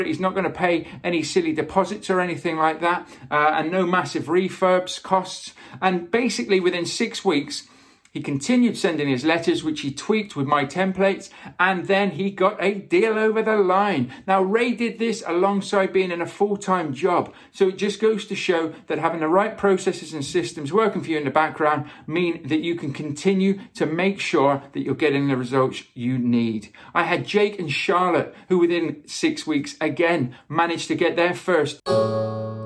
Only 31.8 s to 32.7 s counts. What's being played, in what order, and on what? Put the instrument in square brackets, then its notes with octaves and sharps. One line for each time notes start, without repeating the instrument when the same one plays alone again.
[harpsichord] A2 F#3 F#4 G#4 C#5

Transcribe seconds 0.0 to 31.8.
that he's not going to pay any silly deposits or anything like that uh, and no massive refurbs costs and basically within six weeks he continued sending his letters, which he tweaked with my templates, and then he got a deal over the line. Now, Ray did this alongside being in a full time job. So it just goes to show that having the right processes and systems working for you in the background mean that you can continue to make sure that you're getting the results you need. I had Jake and Charlotte, who within six weeks again managed to get their first